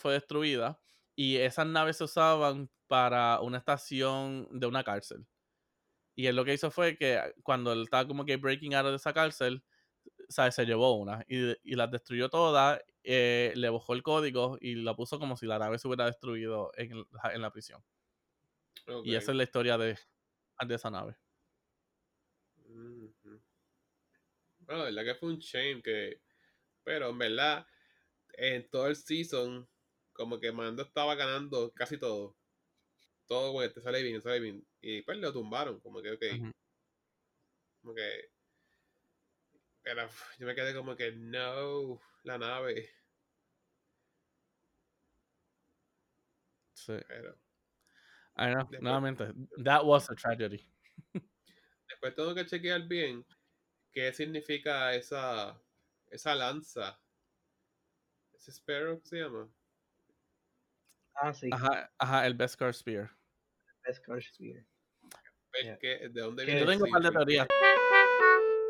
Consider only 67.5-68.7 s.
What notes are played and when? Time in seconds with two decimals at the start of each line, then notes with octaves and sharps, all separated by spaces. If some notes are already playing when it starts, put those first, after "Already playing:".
Already playing: C#5
67.62 G4
67.77 B4
67.92 G4
68.20 F#4 A4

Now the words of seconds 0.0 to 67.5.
fue destruida. Y esas naves se usaban para una estación de una cárcel. Y él lo que hizo fue que cuando él estaba como que breaking out de esa cárcel, ¿sabes? se llevó una y, y las destruyó todas, eh, le bajó el código y la puso como si la nave se hubiera destruido en, en la prisión. Y esa es la historia de, de esa nave. Bueno, la verdad que fue un shame que. Pero en verdad, en todo el season, como que Mando estaba ganando casi todo. Todo, güey, te sale bien, te sale bien. Y pues lo tumbaron, como que, ok. Como que. Pero yo me quedé como que, no, la nave. Sí. Pero. I know, nuevamente, that was a tragedy. Después tengo que chequear bien qué significa esa, esa lanza. ¿Ese Sparrow se llama? Ah, sí. Ajá, ajá el Beskar Spear. Beskar Spear. ¿De dónde viene? Yo tengo un par de teorías